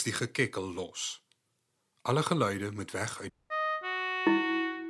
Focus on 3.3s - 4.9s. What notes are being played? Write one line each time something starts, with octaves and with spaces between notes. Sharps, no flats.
D#5
F#4
E4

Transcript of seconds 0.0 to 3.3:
die gekekkel los. Alle geluide moet weg uit